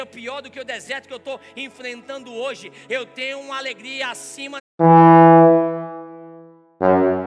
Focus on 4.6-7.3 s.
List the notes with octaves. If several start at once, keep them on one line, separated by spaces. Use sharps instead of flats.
E3
F#2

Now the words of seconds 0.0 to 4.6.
pior do que o deserto que eu estou enfrentando hoje, eu tenho uma alegria acima